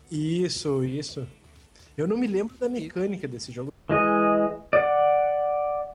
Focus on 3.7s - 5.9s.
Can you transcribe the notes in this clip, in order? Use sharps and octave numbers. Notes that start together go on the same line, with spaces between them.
E3 G#3 D#5
D5 F#5